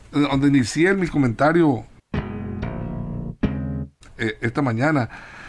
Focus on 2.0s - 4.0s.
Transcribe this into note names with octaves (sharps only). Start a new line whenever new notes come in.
F#1 B1 B2 G#3
D1 A#1
D#2 C#3 G#3 C4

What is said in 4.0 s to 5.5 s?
eh, esta mañana.